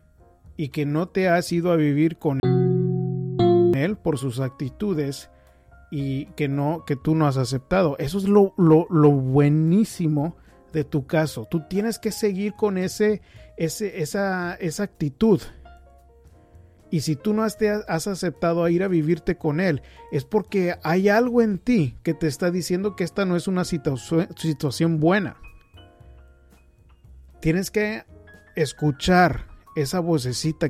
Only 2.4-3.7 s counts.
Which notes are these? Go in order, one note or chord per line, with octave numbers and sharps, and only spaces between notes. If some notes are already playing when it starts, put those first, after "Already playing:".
C3 F3 F#4
A#2 F#3 F4